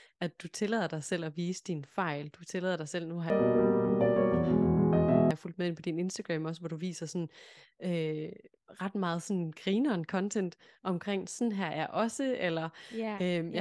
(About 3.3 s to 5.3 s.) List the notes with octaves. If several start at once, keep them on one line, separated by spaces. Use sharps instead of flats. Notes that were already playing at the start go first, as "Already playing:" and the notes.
Already playing: G3 A#3 D5 D#5
B2
G3 A#3
B2
G3 A#3
B2 D5
G3 A#3 C#5
E2
B2 G#3
E2
B2 G#3
E2 D#5
B2 G#3 E5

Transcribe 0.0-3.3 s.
at du tillader dig selv at vise din fejl, du tillader dig selv, nu har